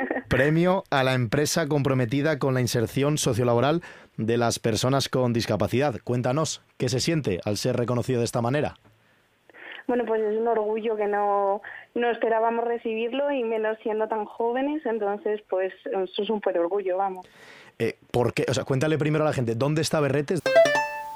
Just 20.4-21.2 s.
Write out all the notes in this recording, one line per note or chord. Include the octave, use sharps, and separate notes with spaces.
C5
E5
D5
A5